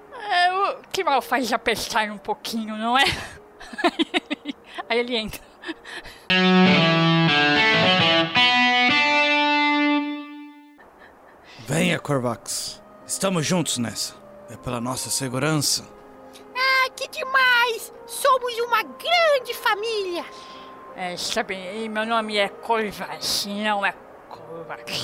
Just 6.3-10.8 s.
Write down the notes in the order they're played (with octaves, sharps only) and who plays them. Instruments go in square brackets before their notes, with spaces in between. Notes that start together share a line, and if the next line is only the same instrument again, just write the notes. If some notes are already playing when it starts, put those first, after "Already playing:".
Already playing: [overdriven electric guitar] F#3
D3
E3
D3
A3
E3
F#3
E3
B3
D4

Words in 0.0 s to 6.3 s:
É, o que mal faz apertar um pouquinho, não é? Aí ele entra.